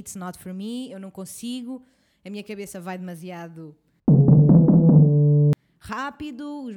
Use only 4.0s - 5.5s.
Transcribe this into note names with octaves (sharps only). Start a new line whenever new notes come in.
C#3
D3
E3
E3
D3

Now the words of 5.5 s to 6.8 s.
rápido, os